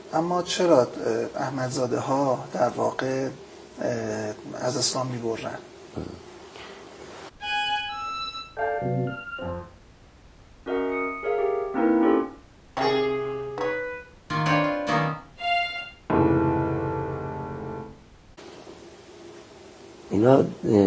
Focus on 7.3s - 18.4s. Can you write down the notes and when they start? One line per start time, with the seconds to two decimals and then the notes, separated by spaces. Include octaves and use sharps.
7.41 G#5 F#6
7.90 E6
8.57 A4 D5 F5 G5 A5
8.82 C3 F#3 B3
9.07 F6
9.39 F2 C4
10.66 C#4 F#4 A#4 D#5 E5 F#5
10.89 D#6 C#7
11.23 G#4 A#4 C#5 E5 F5
11.38 G4
11.74 A#3 C4 D#4 E4 A#4 B4
12.00 C#4 D#4 F4 G4 A4 C#5
12.77 C3 D#3 G4 G#4 C#5 E5 G5
13.58 D#4 B4 C#5
14.30 D#3 A#3 F4
14.46 C4 D4 B4 C#5 G5
14.64 F4
14.87 B2 D#3 F#3 A#3 B3 C#4
15.39 F5
16.10 F1 G#2 C#3 E3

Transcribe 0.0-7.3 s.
اما چرا احمدزاده ها در واقع از اسلام می‌برن؟